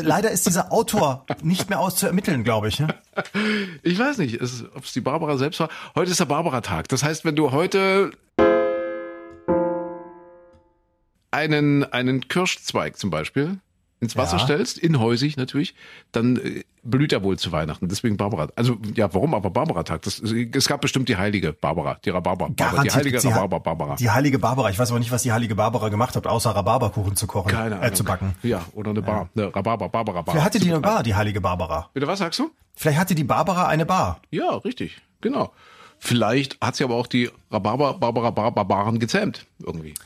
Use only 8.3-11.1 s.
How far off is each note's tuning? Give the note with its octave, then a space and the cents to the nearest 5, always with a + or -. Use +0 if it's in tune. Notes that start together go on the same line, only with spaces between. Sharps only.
E4 +40 G#4 +15 C5 +0
F3 +0 E4 +0 C5 +0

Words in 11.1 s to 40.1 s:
einen, einen Kirschzweig zum Beispiel ins Wasser Ja. stellst, inhäusig natürlich, dann äh, blüht er wohl zu Weihnachten. Deswegen Barbara. Also ja, warum aber Barbara-Tag? Es gab bestimmt die heilige Barbara, die Rhabarber. Barbara, die heilige die, Rhabarber Barbara. die heilige Barbara. Ich weiß aber nicht, was die heilige Barbara gemacht hat, außer Rhabarberkuchen zu kochen, Keine Ahnung. äh, zu backen. Ja, oder eine Bar. Eine Rhabarber, Barbara Bar. Vielleicht hatte die eine. Bar, die heilige Barbara. Bitte, was sagst du? Vielleicht hatte die Barbara eine Bar. Ja, richtig, genau. Vielleicht hat sie aber auch die Rhabarber, Barbara, Bar, Barbaren gezähmt, irgendwie.